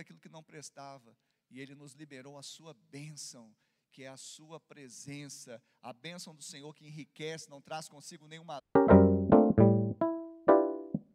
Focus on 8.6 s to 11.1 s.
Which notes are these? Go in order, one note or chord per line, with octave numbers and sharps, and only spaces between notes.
C#4 G4 A#4
F#2 G3 A#4 C5 E5
A3 A#3 C4 D4 F4
A2 G3
E4
D4 E4 F4 G4 B4 D5